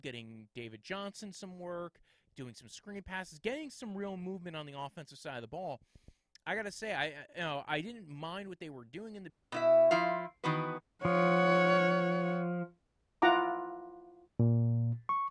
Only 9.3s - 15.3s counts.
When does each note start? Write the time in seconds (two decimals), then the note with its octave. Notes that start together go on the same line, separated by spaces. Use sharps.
9.52 B2 E4 E5
9.91 F3 E4 F4 F5
10.44 D#3 E3 B3 F#4 B4
11.05 F3 C#5 F#5
13.22 E4 F4 F#5 A#5 D6
14.39 A#2
15.09 C#6